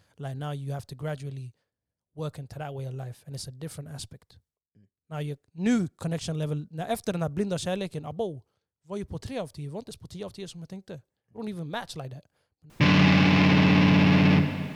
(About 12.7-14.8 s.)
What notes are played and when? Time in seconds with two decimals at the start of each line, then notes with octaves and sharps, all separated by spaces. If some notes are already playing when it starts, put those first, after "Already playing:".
12.81 F#2 D3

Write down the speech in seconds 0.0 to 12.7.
Like now you have to gradually work into that way of life. And it's a different aspect. Mm. Now you, new connection level, när efter den här blinda kärleken, abo, var ju på 3 av 10, var inte ens på 10 av 10 som jag tänkte. It don't even match like that. But